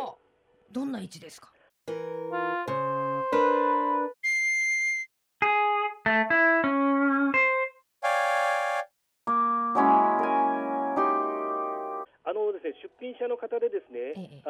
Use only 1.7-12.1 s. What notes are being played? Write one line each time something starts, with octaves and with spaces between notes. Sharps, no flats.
E3 A#4
F4
C#3 C5
D4 A#4 B4
C7
G#4
A3
E4
C#4
C5
C#5 D5 F5 G5 G#5
A#3
F#3 G#3 C#4 E4
A#4 G#5
D#4 G4 C6